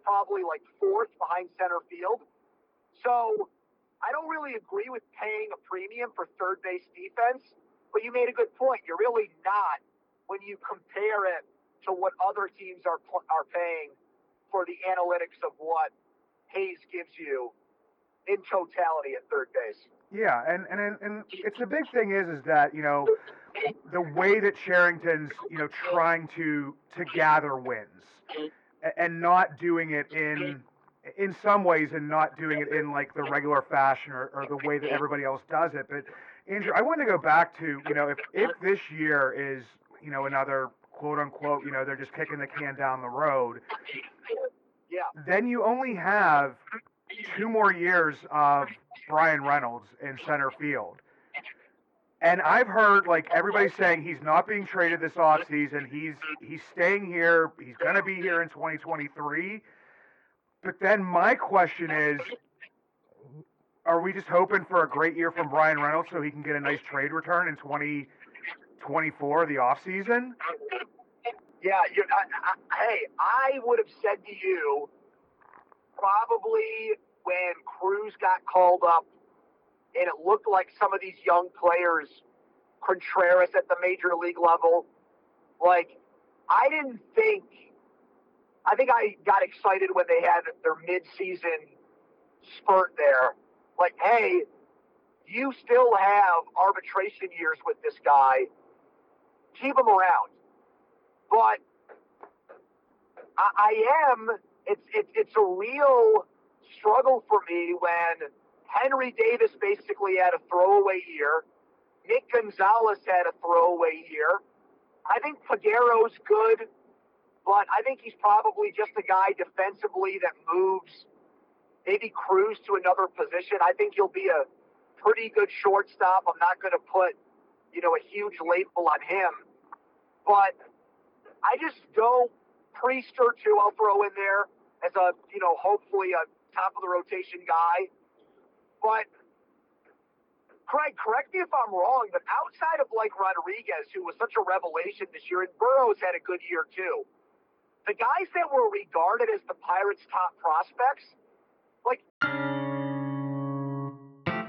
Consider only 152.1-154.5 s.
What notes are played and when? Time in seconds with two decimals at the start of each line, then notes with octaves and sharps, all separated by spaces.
152.22 C#3 C#4 D4 F6
154.27 F3 A3 G4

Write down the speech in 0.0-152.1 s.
probably like fourth behind center field. So I don't really agree with paying a premium for third base defense, but you made a good point. You're really not when you compare it to what other teams are are paying for the analytics of what Hayes gives you in totality at third base. Yeah, and and and it's the big thing is is that you know the way that Cherington's you know trying to to gather wins and not doing it in in some ways and not doing it in like the regular fashion or, or the way that everybody else does it. But Andrew, I want to go back to, you know, if, if this year is, you know, another quote unquote, you know, they're just kicking the can down the road. Yeah. Then you only have two more years of Bryan Reynolds in center field. And I've heard like everybody saying he's not being traded this offseason. He's he's staying here. He's going to be here in 2023. But then my question is, are we just hoping for a great year from Bryan Reynolds so he can get a nice trade return in 2024, the offseason? Yeah, I, I, hey, I would have said to you probably when Cruz got called up and it looked like some of these young players, Contreras at the major league level, like I didn't think I think I got excited when they had their mid-season spurt there. Like, hey, you still have arbitration years with this guy. Keep him around. But I, I am. It's it, it's a real struggle for me when Henry Davis basically had a throwaway year. Nick Gonzalez had a throwaway year. I think Peguero's good, but I think he's probably just a guy defensively that moves, maybe Cruz to another position. I think he'll be a pretty good shortstop. I'm not going to put, you know, a huge label on him, but I just don't. Priester too. I'll throw in there as a, you know, hopefully a top of the rotation guy. But Craig, correct me if I'm wrong, but outside of like Rodriguez, who was such a revelation this year, and Burrows had a good year too. The guys that were regarded as the Pirates' top prospects, like